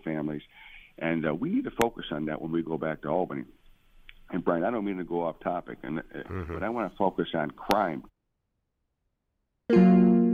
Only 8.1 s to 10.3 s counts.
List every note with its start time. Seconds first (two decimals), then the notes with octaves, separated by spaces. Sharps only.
9.70 A#3
9.73 F4
9.76 F#3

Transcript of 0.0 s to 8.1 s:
families, and uh, we need to focus on that when we go back to Albany. And Brian, I don't mean to go off topic, and uh, mm-hmm. but I want to focus on crime